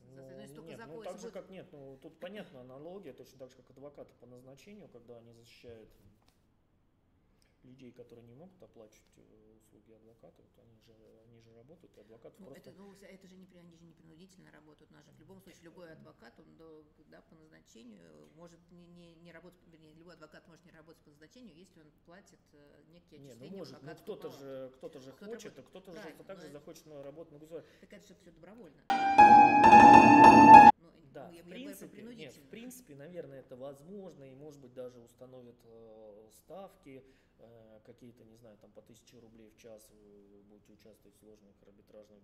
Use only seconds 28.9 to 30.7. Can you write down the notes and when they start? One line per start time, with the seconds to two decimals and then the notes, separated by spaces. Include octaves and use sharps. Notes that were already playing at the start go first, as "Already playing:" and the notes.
Already playing: G5
29.18 G#5
29.64 A5
29.72 G#5
29.80 A5
29.94 A5
30.24 A5
30.54 G#5